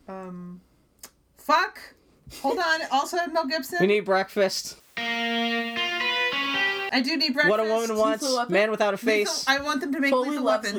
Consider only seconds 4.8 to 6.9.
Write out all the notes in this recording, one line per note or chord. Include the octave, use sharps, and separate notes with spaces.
A#3
F4
B4
C#4
G4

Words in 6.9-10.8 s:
I do need breakfast. What a woman wants. Lethal Weapon? Man without a Lethal- face. I want them to make Fully Lethal loves Weapon.